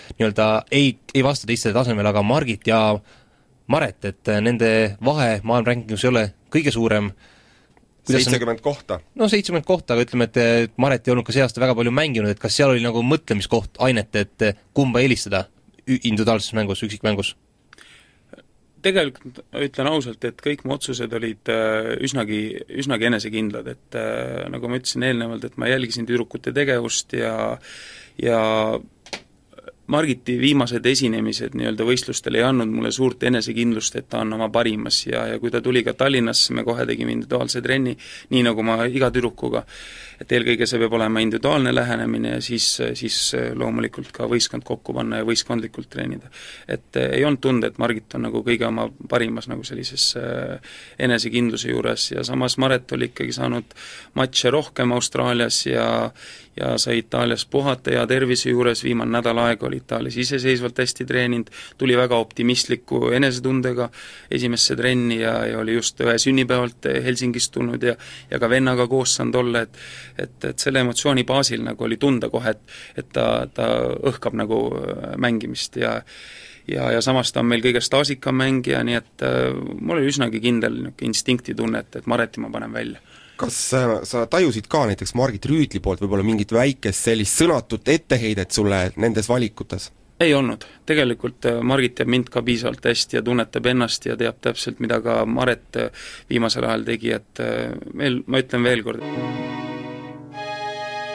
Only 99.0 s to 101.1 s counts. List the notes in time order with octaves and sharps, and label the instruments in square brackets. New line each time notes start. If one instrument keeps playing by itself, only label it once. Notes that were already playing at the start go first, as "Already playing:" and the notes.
Already playing: [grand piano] D3 [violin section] D#4 F#4 B4
[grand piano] B2
B2
[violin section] G#4 D#5 G#5